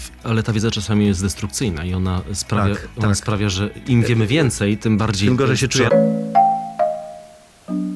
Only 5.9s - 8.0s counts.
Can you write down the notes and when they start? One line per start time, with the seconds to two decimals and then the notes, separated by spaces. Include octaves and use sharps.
5.91 E3 A3 C#4 B4 C#5
6.35 F5 G5
6.79 D#5 F5
7.68 F#3 B3 D4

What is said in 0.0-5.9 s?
ale ta wiedza czasami jest destrukcyjna i ona sprawia, Tak, ona tak. sprawia że im wiemy więcej, tym bardziej Tym gorzej się czujemy.